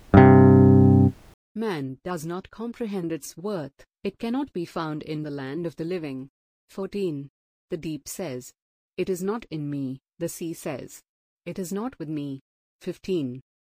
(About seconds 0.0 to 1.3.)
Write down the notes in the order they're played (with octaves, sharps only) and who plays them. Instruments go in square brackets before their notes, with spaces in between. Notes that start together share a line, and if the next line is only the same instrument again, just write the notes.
[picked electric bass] G2 C3